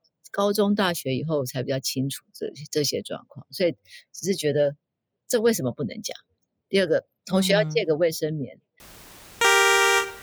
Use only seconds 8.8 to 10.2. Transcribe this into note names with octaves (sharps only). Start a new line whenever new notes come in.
G4 A#4